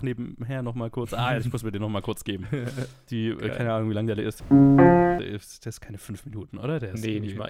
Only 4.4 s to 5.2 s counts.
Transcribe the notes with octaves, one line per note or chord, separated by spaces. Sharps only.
C#3
F3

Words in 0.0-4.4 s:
nebenher noch mal kurz, ah, ich muss mir den noch mal kurz geben. Die, Geil. keine Ahnung, wie lange der ist.